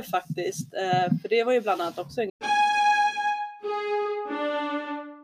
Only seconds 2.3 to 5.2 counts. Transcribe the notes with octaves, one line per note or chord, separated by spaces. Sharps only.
G#5
G#4
D4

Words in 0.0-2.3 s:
faktiskt. Eh, för det var ju bland annat också en